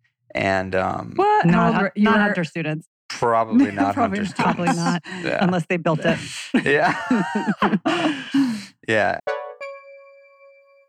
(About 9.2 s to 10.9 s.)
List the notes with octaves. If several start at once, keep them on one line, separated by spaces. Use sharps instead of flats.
A4 B4 C#5 D5 F#5
C#5 D7